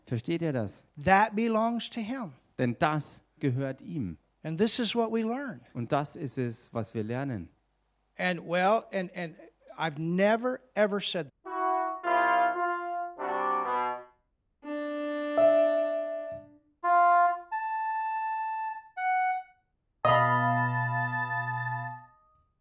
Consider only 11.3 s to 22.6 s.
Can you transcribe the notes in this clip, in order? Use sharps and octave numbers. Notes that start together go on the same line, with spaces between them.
E4 F#4
C2 E4 F4
F4
C3 G3 D4 F#4
B2
D4
E5
F4
A5
F#5
B2 D#5 F5 A5 B5